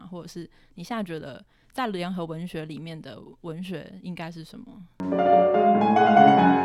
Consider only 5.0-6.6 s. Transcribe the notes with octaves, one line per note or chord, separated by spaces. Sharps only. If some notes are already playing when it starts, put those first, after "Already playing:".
Already playing: F#2
F#3 D5
F5
D5
F#3
G#3 F5
A2
G#5
G#3 F#5
F5
C#3 F#5
F#5
F#2 G#5